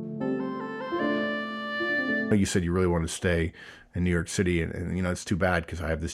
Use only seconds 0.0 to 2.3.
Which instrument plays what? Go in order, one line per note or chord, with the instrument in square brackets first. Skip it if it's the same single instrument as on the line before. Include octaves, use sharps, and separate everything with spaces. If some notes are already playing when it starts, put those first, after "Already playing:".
Already playing: [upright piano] D3 F3 A3
[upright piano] G3 C4 [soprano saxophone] A4
[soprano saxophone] C5
A4
C5
[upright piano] F4
[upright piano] A3 D4 [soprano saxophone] D5
[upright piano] F4
D4
C4
A3 D4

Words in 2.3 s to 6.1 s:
you said you really wanted to stay in New York City and, and you know, it's too bad because I have this